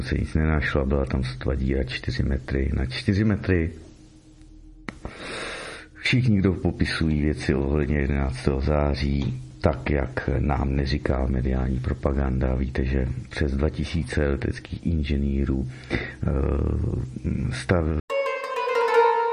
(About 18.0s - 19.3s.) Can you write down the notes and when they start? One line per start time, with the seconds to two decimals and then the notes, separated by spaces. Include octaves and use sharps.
18.10 C#5
18.26 C5
18.44 C5
18.56 B4
18.68 C5
18.75 A#4
18.81 B4
18.88 A4
18.94 A#4